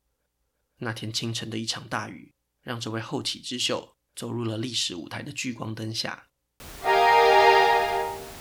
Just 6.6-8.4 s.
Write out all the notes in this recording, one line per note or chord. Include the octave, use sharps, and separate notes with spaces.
G4 A#4 D#5 F5 G#5 A#5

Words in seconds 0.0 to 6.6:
那天清晨的一场大雨，让这位后起之秀走入了历史舞台的聚光灯下。